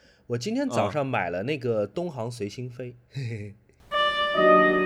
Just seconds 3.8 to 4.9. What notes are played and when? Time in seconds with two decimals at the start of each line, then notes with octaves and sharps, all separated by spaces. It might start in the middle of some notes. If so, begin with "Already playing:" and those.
3.93 D5
4.36 D#2 F#3 D4 D#5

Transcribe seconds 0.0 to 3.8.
我今天早上买了那个东航随心飞，嘿嘿，